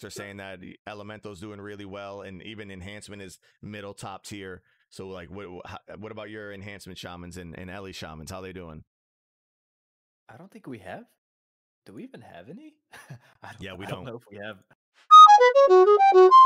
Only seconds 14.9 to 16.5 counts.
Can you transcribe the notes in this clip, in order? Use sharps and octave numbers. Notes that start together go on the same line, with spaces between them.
D#6
G#5
B4
C#5
F#4
G#4
G5
F#4
C6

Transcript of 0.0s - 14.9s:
are saying that Elemental's doing really well, and even enhancement is middle top tier. So like, what what about your enhancement shamans and, and Ellie shamans? How they doing? I don't think we have. Do we even have any? I don't, Yeah, we I don't don't. know if we have.